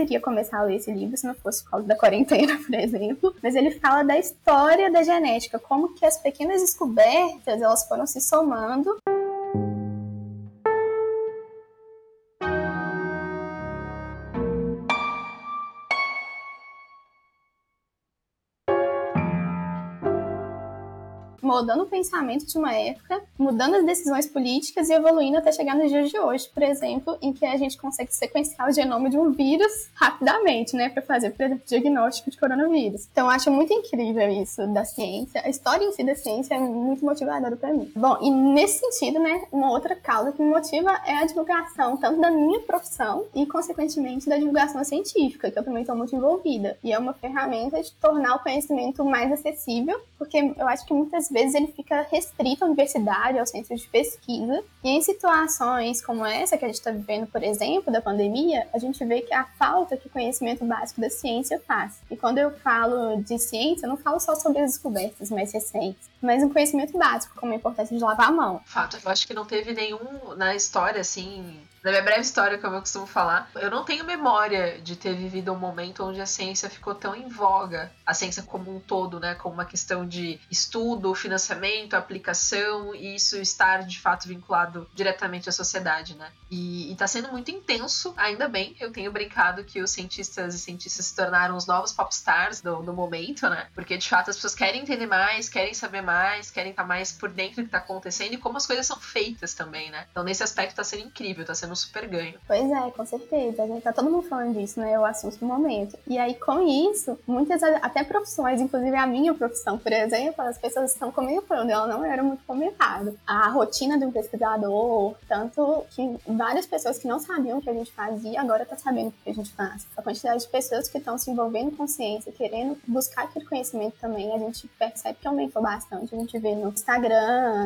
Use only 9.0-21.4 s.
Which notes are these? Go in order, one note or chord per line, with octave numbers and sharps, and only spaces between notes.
G4
G#2
A4
E2 D3 F3 D#4 F#4 D#5 G#5 G6
C#2 G#2 C#3
B1 F3 A3 B3 A#4
D6
C#6
F4 G4 C#5 F5 G#5 C#6
F2 D7
G1 F4 G4 E5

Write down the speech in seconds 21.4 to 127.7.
mudando o pensamento de uma época, mudando as decisões políticas e evoluindo até chegar nos dias de hoje, por exemplo, em que a gente consegue sequenciar o genoma de um vírus rapidamente, né, para fazer, por exemplo, diagnóstico de coronavírus. Então, eu acho muito incrível isso da ciência. A história em si da ciência é muito motivadora para mim. Bom, e nesse sentido, né, uma outra causa que me motiva é a divulgação, tanto da minha profissão e, consequentemente, da divulgação científica, que eu também estou muito envolvida. E é uma ferramenta de tornar o conhecimento mais acessível, porque eu acho que muitas vezes ele fica restrito à universidade, ao centro de pesquisa. E em situações como essa que a gente está vivendo, por exemplo, da pandemia, a gente vê que a falta que o conhecimento básico da ciência faz. E quando eu falo de ciência, eu não falo só sobre as descobertas mais recentes, mas um conhecimento básico, como a importância de lavar a mão. Fato, acho que não teve nenhum na história, assim, na minha breve história, como eu costumo falar, eu não tenho memória de ter vivido um momento onde a ciência ficou tão em voga, a ciência como um todo, né, como uma questão de estudo, financiamento, aplicação e isso estar de fato vinculado diretamente à sociedade, né? E, está sendo muito intenso, ainda bem. Eu tenho brincado que os cientistas e cientistas se tornaram os novos popstars do, do momento, né? Porque de fato as pessoas querem entender mais, querem saber mais, querem estar mais por dentro do que está acontecendo e como as coisas são feitas também, né? Então nesse aspecto está sendo incrível, está sendo um super ganho. Pois é, com certeza. A gente tá todo mundo falando disso, né? É o assunto do momento. E aí, com isso, muitas até profissões, inclusive a minha profissão, por exemplo, as pessoas estão comentando, ela não era muito comentada. A rotina um pesquisador, tanto que várias pessoas que não sabiam o que a gente fazia, agora tá sabendo o que a gente faz. A quantidade de pessoas que estão se envolvendo com ciência, querendo buscar aquele conhecimento também, a gente percebe que aumentou bastante. A gente vê no Instagram,